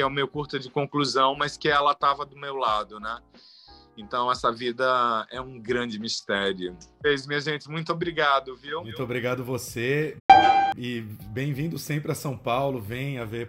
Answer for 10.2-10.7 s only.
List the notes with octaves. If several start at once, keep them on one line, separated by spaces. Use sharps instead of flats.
G5